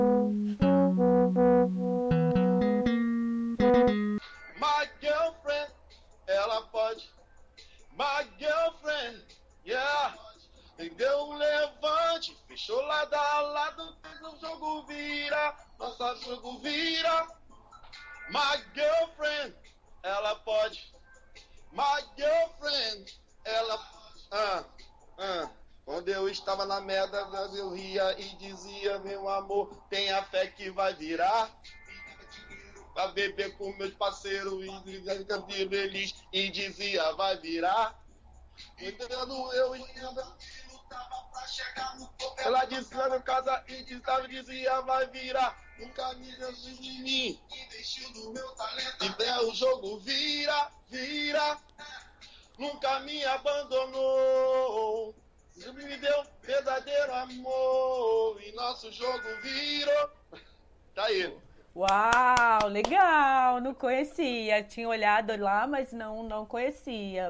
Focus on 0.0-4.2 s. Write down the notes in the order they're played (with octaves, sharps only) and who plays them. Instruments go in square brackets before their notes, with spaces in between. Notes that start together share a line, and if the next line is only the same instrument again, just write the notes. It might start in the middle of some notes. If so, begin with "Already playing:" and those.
Already playing: [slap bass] G#3 [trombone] B3
[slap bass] F#3 [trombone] C#4
[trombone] B3
B3
B3
[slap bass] E3
F#3
G#3
A#3
[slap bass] G#3 [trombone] B3
[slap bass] A#3
G#3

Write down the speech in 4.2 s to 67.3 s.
My girlfriend, ela pode. My girlfriend, yeah. Deu um levante, fechou lado a lado, fez o jogo vira, nosso jogo vira. My girlfriend, ela pode. My girlfriend, ela. Ah, ah. Quando eu estava na merda, eu ria e dizia: Meu amor, tenha fé que vai virar. Pra beber com meus parceiros e feliz e dizia: Vai virar. Entendendo, eu entendo ela disse lá no casa e dizia, dizia vai virar. Nunca me desistiu de mim. Investiu no meu talento. Até o jogo vira, vira. Nunca me abandonou. Sempre me deu verdadeiro amor. E nosso jogo virou. Tá aí. Uau, legal! Não conhecia. Tinha olhado lá, mas não, não conhecia.